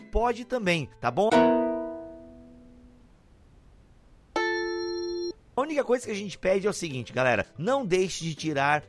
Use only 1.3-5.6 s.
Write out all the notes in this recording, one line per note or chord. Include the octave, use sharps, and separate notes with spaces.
B3 E4 A#4 E5 F#5
F4 A4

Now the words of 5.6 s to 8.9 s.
A única coisa que a gente pede é o seguinte, galera: não deixe de tirar